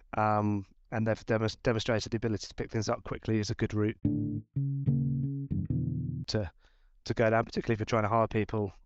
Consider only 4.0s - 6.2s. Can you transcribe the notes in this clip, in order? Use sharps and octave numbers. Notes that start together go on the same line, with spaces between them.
G#1 A2 D3 D4
C#3
D#1 C#3 A#3
C#3
F#1 E2 G2
F2 B2 D3 E3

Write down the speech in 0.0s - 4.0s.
um, and they've demonstrated the ability to pick things up quickly is a good route